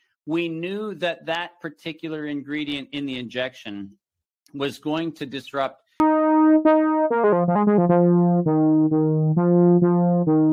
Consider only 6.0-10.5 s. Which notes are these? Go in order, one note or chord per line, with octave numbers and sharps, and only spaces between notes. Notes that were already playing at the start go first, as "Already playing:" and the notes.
Already playing: D#4
D#4
A#3
G#3
F3
F3
G#3
G#3
F3
F3
D#3
D#3
F3
F3
D#3